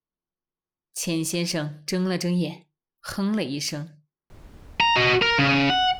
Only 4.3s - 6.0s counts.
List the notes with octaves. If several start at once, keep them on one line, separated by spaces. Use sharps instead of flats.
A#5
F#4 D#5
A#4 A#5
C#3
F#5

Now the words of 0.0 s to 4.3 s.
钱先生睁了睁眼，哼了一声，